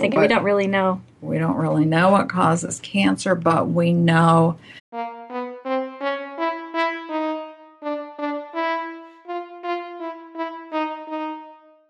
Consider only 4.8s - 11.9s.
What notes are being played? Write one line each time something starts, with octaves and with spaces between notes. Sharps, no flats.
A#3
B3
C4
C#4
E4
E4
D#4
D4
D4
E4
F4
F4
E4
E4
D#4
D#4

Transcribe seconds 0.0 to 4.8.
thinking. What, we don't really know. We don't really know what causes cancer, but we know